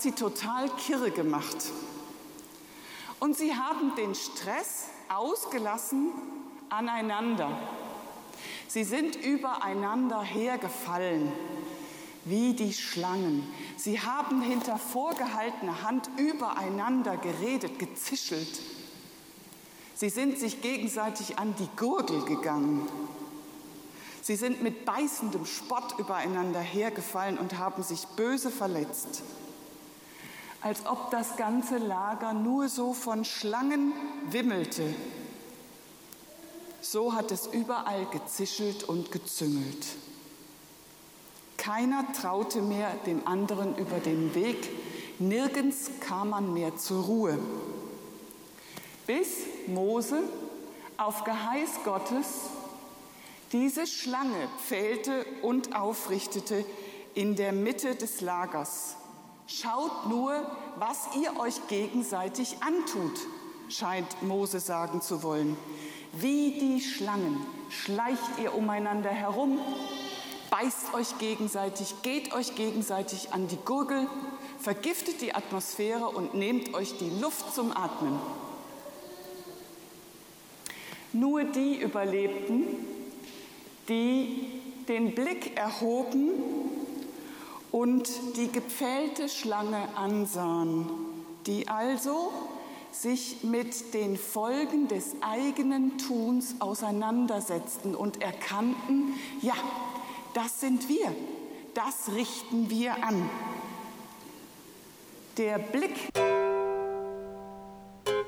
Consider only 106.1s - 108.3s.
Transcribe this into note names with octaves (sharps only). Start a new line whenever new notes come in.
G3 B4 E5
G#3 C4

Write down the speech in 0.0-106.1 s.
sie total kirre gemacht. Und sie haben den Stress ausgelassen aneinander. Sie sind übereinander hergefallen, wie die Schlangen. Sie haben hinter vorgehaltener Hand übereinander geredet, gezischelt. Sie sind sich gegenseitig an die Gurgel gegangen. Sie sind mit beißendem Spott übereinander hergefallen und haben sich böse verletzt als ob das ganze Lager nur so von Schlangen wimmelte. So hat es überall gezischelt und gezüngelt. Keiner traute mehr dem anderen über den Weg, nirgends kam man mehr zur Ruhe. Bis Mose auf Geheiß Gottes diese Schlange pfählte und aufrichtete in der Mitte des Lagers. Schaut nur, was ihr euch gegenseitig antut, scheint Mose sagen zu wollen. Wie die Schlangen schleicht ihr umeinander herum, beißt euch gegenseitig, geht euch gegenseitig an die Gurgel, vergiftet die Atmosphäre und nehmt euch die Luft zum Atmen. Nur die überlebten, die den Blick erhoben und die gepfählte Schlange ansahen, die also sich mit den Folgen des eigenen Tuns auseinandersetzten und erkannten, ja, das sind wir, das richten wir an. Der Blick